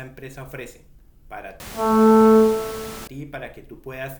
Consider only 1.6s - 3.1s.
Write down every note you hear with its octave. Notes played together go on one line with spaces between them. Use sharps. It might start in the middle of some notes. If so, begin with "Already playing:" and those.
A3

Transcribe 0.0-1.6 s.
empresa ofrece para